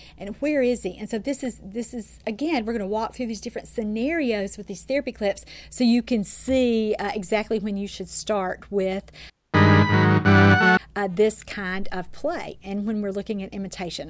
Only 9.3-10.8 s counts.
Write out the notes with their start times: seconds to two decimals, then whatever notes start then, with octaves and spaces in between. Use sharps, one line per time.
9.54 G2 D#3 G#3 B5
9.89 G#2 D#3 F#3
10.25 G2 E3 G3 F#5
10.60 F#3 A3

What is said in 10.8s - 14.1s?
uh, this kind of play and when we're looking at imitation.